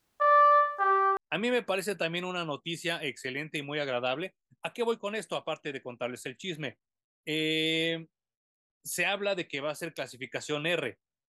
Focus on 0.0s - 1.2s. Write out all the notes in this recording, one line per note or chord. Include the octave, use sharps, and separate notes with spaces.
D5
G4